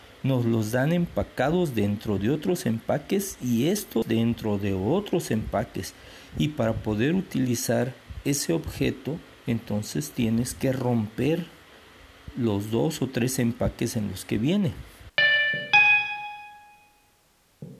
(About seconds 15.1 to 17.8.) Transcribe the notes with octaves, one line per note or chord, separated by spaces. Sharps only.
D5
G#5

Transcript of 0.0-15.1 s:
nos los dan empacados dentro de otros empaques y esto dentro de otros empaques. Y para poder utilizar ese objeto, entonces tienes que romper los dos o tres empaques en los que viene.